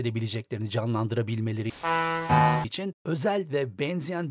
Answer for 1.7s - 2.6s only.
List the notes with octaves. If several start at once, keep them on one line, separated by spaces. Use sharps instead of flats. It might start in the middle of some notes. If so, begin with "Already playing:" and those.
E3
D#2 B2